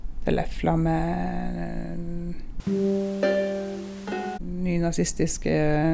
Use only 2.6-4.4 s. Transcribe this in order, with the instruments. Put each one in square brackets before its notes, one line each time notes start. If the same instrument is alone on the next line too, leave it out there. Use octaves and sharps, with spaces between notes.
[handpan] G3
[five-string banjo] F4 G4 D5
G#3 F#4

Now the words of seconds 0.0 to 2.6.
Det lefla med